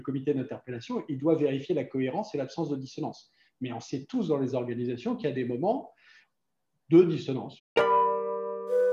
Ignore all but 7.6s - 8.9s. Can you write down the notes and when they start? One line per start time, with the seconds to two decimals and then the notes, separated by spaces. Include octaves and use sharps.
7.77 G3 A#4 D5 B5
8.69 B4